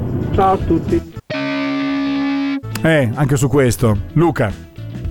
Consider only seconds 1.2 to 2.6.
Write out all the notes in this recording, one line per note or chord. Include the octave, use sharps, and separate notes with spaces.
C#4 D#5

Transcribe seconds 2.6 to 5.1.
Eh, anche su questo. Luca.